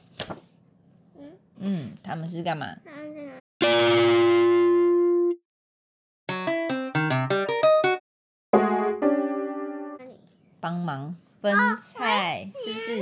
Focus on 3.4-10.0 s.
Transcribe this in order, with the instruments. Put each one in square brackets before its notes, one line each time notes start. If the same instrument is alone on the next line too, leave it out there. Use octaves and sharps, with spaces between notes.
[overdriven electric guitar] F4 D5
[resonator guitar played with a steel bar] F#3
E4
C4
D#3
C3
G3
A#4
D#5
F#4
[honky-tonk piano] G#3 A3 F#4 G#4
C#4 D4 G4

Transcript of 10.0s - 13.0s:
帮忙分菜，是不是？